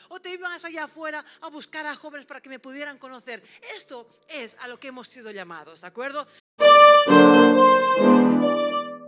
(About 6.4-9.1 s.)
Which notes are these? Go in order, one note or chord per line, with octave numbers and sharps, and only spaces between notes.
D5
D3 F#3 A#3 D4 C5
C5
E3 G#3 B3 D4
D5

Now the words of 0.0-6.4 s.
¿O te ibas allá afuera a buscar a jóvenes? Para que me pudieran conocer. Esto es a lo que hemos sido llamados, ¿de acuerdo?